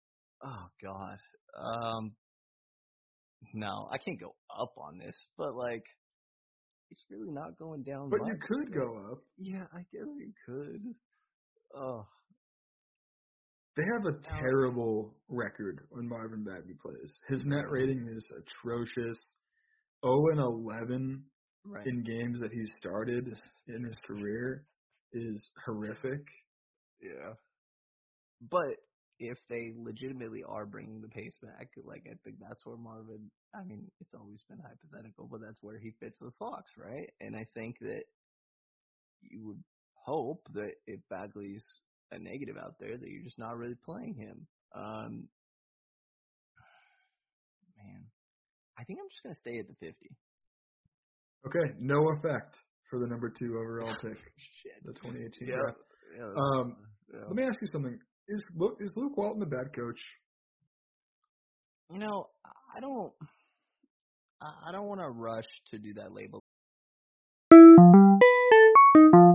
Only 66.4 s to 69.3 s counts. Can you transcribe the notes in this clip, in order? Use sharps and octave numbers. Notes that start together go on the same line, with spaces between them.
E4
F3
G3
B4
A4
C#6
D#4
F3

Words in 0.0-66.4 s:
Oh God. Um no, I can't go up on this, but like it's really not going down But you could go up. Yeah, I guess you could. Oh, They have a terrible record when Marvin Bagley plays. His net rating is atrocious. 0 and 11 right. in games that he's started in his career is horrific. yeah. But if they legitimately are bringing the pace back, like I think that's where Marvin. I mean, it's always been hypothetical, but that's where he fits with Fox, right? And I think that you would hope that if Bagley's a negative out there, that you're just not really playing him. Um, man, I think I'm just gonna stay at the 50. Okay, no effect for the number two overall pick, Shit. the 2018 Yeah. draft. Yeah. Um, yeah. let me ask you something. Is Luke, is Luke Walton the bad coach? you know, I don't, I I don't want to rush to do that label.